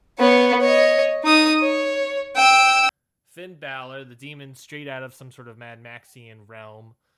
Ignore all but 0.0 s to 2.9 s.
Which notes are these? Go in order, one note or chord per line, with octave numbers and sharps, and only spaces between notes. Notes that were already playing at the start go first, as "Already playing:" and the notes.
B3 C#5
C#5 D#5
D#4 D#6
C#5
G5 E6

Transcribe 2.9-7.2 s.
Finn Balor, the Demon straight out of some sort of Mad Maxian realm